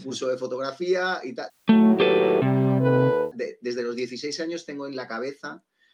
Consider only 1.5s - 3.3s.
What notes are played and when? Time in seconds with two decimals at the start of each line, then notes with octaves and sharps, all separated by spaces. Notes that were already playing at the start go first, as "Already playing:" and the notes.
1.69 D#2 A2 F#3 A3
2.00 G4 A4 B4
2.42 C3 G3
2.81 D#2 A4 B4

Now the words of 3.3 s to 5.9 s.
De- desde los 16 años tengo en la cabeza